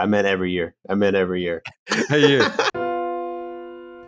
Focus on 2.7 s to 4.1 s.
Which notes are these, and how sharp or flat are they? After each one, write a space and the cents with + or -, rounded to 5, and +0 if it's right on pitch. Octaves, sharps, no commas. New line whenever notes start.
B3 +20 F4 +0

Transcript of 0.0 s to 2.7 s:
I meant every year. I meant every year. a year.